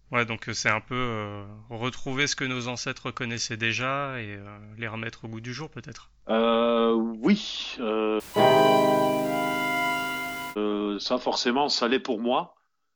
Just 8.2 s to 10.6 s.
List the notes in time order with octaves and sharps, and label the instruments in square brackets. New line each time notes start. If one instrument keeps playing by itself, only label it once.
[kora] C3 D#3 G#3 [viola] G5 B5
[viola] F5 B5